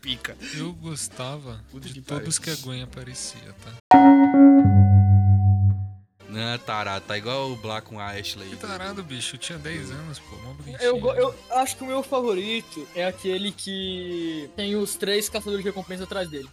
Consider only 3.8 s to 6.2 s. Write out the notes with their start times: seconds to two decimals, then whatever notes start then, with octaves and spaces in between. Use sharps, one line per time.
3.91 C#4 F#5 A#5
4.34 C#4
4.65 G2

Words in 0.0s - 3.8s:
pica. Eu gostava Puta de que todos que a Gwen aparecia, tá?